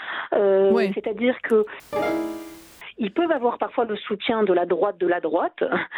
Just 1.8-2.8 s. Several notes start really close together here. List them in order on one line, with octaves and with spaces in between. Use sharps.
D5 G#4 D#4 F5 E4